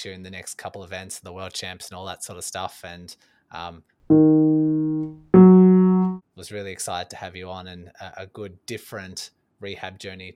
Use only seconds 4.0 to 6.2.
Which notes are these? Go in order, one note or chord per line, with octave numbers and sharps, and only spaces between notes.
D#3
F#3